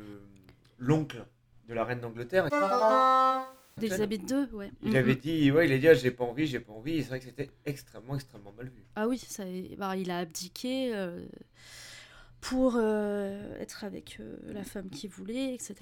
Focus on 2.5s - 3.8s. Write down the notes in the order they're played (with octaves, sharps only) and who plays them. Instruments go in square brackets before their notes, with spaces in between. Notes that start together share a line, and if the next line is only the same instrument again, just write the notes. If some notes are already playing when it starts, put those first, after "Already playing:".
[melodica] D4
G3
B3
A3
C4